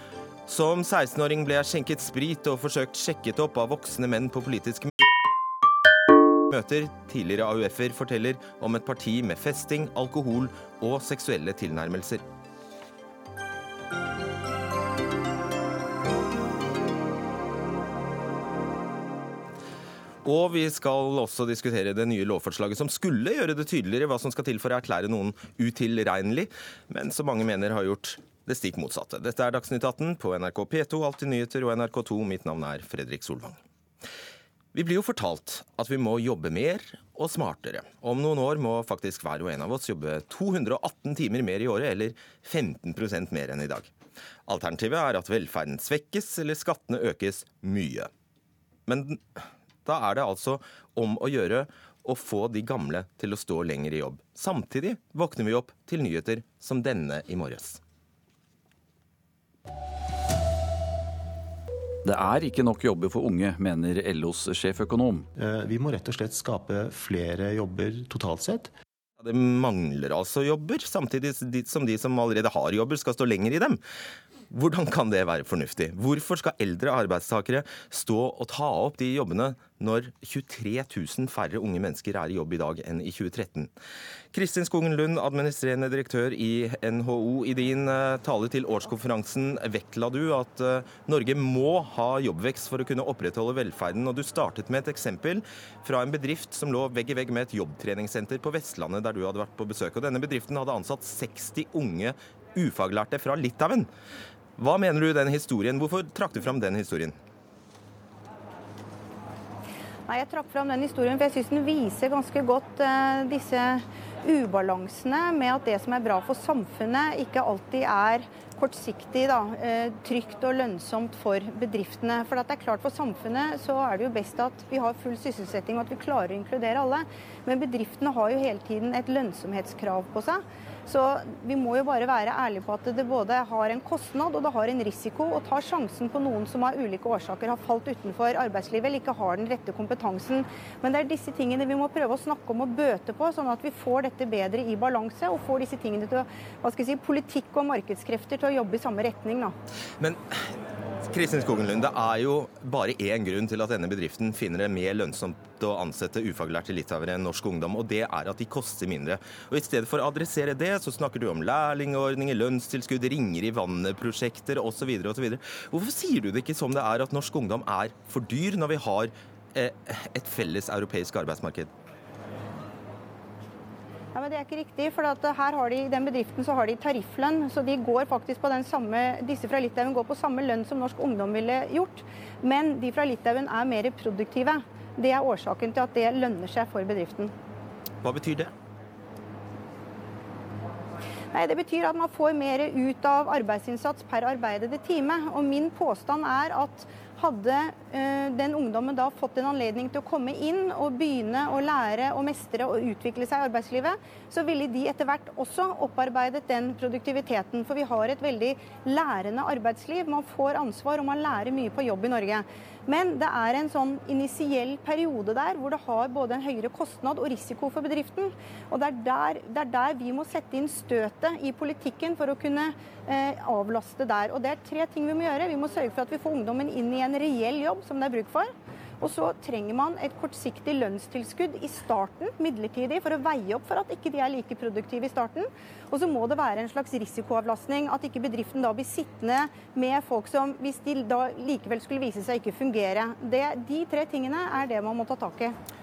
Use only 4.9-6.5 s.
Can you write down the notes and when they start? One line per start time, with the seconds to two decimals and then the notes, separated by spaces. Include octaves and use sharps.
4.99 B5 A#6 C#7 F7 G7
5.25 C6
5.63 D6
5.85 D#5 F#6 G6 A6 G7
6.08 D4 F4 A4 D#5 C#6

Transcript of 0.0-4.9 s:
Som 16-åring ble jeg skjenket sprit og forsøkt sjekket opp av voksne menn på politiske